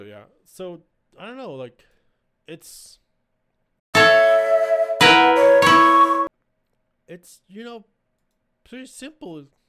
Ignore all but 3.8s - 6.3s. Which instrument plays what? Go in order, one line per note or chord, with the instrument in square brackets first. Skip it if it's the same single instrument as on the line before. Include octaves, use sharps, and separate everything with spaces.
[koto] A4 C#5 [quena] E5
[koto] E4 A#4 B4 [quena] F#5
[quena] C#5
[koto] E4 C#5 [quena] C#6